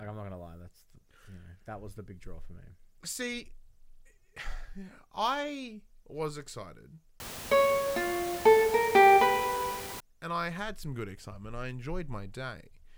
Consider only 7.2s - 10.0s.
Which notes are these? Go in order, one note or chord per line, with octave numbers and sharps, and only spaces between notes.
C#5
F4
A4
A#4
G4
B4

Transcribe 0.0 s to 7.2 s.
Like, I'm not gonna lie, that's you know, that was the big draw for me. See, I was excited,